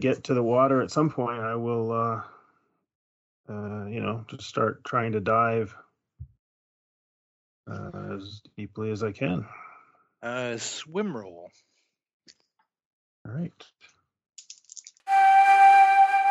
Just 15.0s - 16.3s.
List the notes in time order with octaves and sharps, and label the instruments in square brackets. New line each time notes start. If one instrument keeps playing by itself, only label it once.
[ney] G5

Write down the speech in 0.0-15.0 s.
get to the water at some point, I will, uh, uh, you know, just start trying to dive uh, as deeply as I can. Uh, swim roll. All right.